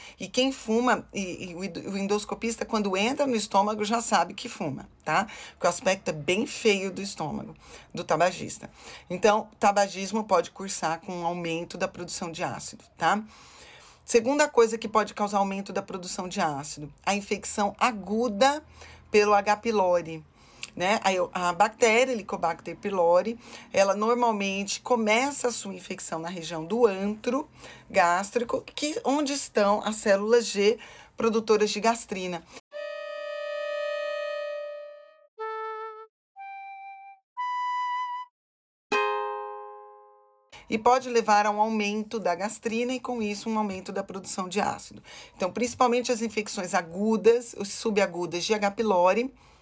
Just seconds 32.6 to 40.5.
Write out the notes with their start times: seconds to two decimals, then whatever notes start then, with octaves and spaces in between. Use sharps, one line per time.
32.73 D5 D#5
35.38 A4
36.37 G5
37.37 B5
38.92 G#4 C5 A#5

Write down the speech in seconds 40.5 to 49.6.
e pode levar a um aumento da gastrina e com isso um aumento da produção de ácido. Então, principalmente as infecções agudas, os subagudas de H. pylori,